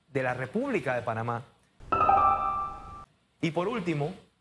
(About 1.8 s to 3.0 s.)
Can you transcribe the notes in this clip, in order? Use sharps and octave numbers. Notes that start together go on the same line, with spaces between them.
E6
D#6
G5
D6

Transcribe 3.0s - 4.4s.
Y por último,